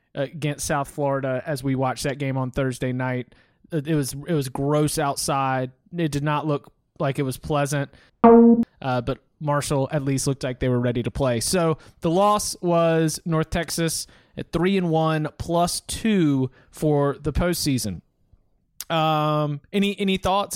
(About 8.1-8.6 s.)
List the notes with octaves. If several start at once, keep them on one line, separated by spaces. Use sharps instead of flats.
A#3